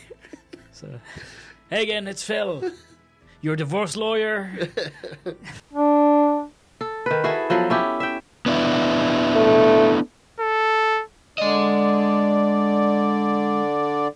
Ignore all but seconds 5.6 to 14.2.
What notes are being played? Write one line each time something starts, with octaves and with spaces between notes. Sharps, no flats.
D4
A4
D#3 B4
E4 F#4 G#4 A4
F3 F#3 B3 A4
C#4 E4 G4
E5 G5
B3 D4 E4
A3
A4
D3 G#3 D5 D#5